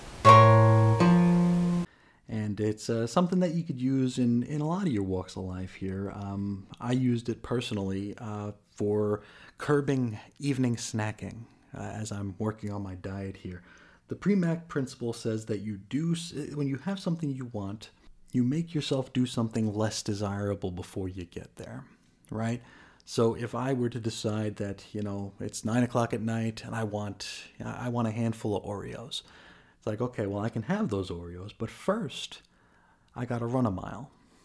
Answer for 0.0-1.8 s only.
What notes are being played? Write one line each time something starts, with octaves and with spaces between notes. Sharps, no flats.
A2 A#4 C5 C#5
F3